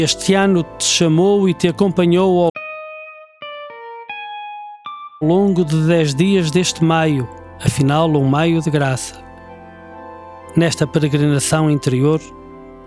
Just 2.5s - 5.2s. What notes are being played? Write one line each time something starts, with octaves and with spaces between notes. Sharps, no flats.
D#5
D5
A#4
G#5
D6